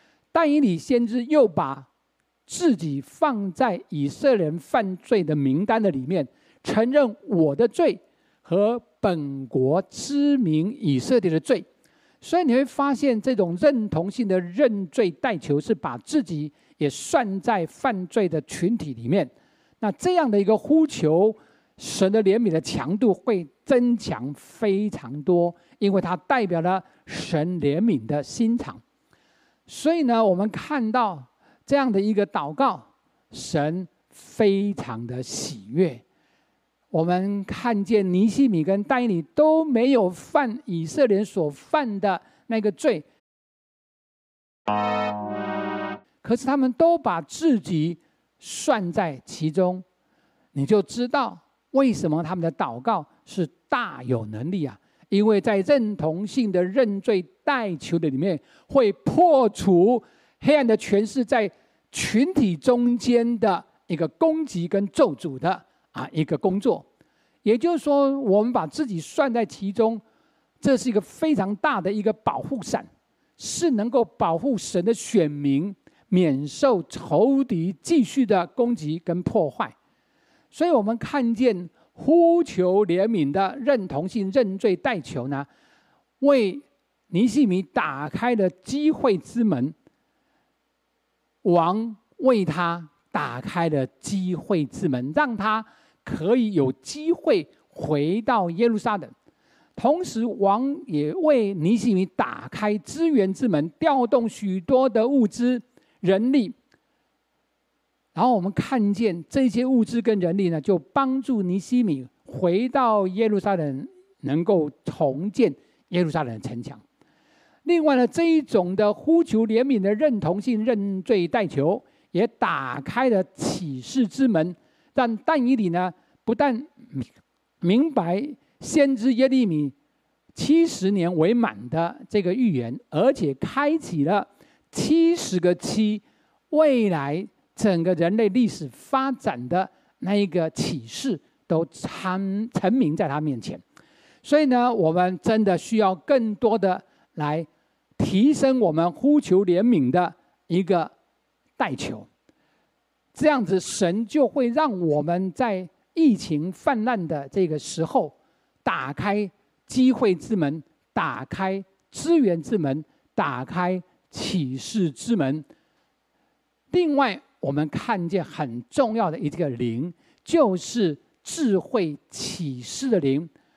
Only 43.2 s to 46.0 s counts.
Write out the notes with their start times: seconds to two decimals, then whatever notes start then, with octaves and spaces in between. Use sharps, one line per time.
44.68 G#2 B3 A4 D#5
45.19 G3 D#4 F#4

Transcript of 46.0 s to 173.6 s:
可是他们都把自己。算在其中，你就知道为什么他们的祷告是大有能力啊！因为在认同性的认罪代求的里面，会破除黑暗的权势在群体中间的一个攻击跟咒诅的啊一个工作。也就是说，我们把自己算在其中，这是一个非常大的一个保护伞，是能够保护神的选民。免受仇敌继续的攻击跟破坏，所以我们看见呼求怜悯的认同性认罪代求呢，为尼西米打开了机会之门。王为他打开了机会之门，让他可以有机会回到耶路撒冷。同时，王也为尼西米打开资源之门，调动许多的物资。人力，然后我们看见这些物资跟人力呢，就帮助尼西米回到耶路撒冷，能够重建耶路撒冷城墙。另外呢，这一种的呼求怜悯的认同性认罪代求，也打开了启示之门，让但以理呢不但明白先知耶利米七十年为满的这个预言，而且开启了。七十个七，未来整个人类历史发展的那一个启示都参陈明在他面前，所以呢，我们真的需要更多的来提升我们呼求怜悯的一个代求，这样子神就会让我们在疫情泛滥的这个时候，打开机会之门，打开资源之门，打开。启示之门。另外，我们看见很重要的一个灵，就是智慧启示的灵。